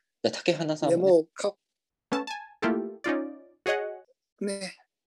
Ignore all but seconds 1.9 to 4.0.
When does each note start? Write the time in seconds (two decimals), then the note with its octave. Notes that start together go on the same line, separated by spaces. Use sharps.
2.12 A3 B3 C#4 A5
2.27 G#5 A5
2.62 A3 A#3 E4 F4 G4 A4
3.04 C#4 D#4 F4 D5
3.66 F#4 G#4 C#5 D#5 F#5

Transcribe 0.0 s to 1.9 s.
じゃあ竹花さんでも、ね、もうか、